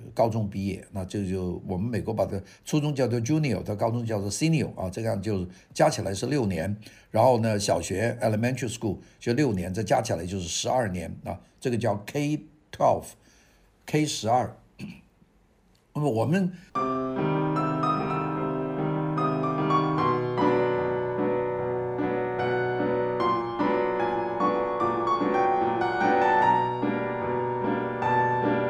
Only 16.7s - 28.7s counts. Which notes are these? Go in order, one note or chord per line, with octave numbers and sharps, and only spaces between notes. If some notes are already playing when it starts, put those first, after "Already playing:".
C3 D6
D#3 G3
C3 E6
D#6
D#3 G3
E6
C3
D#3 G3
C3 D#6
D6
D#3 G3
C#6
B2 C6
F#3 B3 D4 B5
B2
F#3 B3 D4
B2
F#3 B3 D4
B2 F#5
F#3 B3 D4
A#2 C6
F#3 B3 D4 B5
A#2 G#5
F#3 B3 D4 C#6
A#2 D6
C#6
F#3 B3 D4
G5
A#2
F#5
F#3 B3 D4 G5
A5
B2 A#5
G3 A#3 D4
B2
G3 A#3 D4
B2 A5
G3 A#3 D4